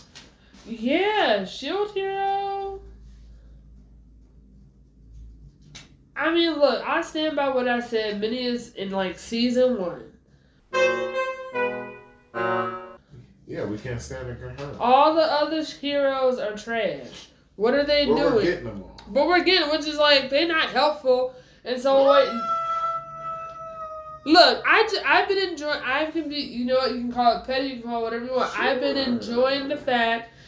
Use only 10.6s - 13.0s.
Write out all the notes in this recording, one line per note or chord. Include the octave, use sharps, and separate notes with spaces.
A#2 F#3 C5
C5
B2 G#3 B4
A#2 F#3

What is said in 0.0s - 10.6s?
Yeah, Shield Hero. I mean, look, I stand by what I said. Many is in like season one.